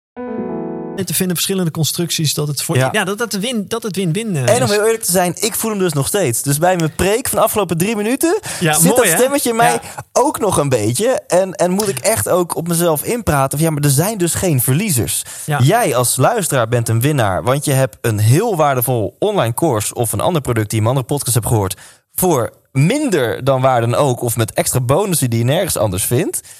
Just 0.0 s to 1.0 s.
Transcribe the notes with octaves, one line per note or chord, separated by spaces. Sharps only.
B3
A3
F#3
E3 A3